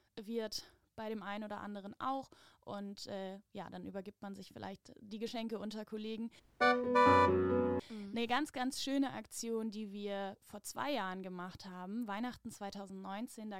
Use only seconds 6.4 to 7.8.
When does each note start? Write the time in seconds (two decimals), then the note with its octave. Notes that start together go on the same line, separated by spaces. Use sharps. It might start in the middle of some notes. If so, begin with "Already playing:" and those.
6.60 B3 D5 F#5
6.84 B3
6.95 B4 D5
7.06 F#2
7.28 F#3
7.50 B3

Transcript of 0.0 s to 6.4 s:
wird bei dem einen oder anderen auch. Und äh, ja, dann übergibt man sich vielleicht die Geschenke unter Kollegen.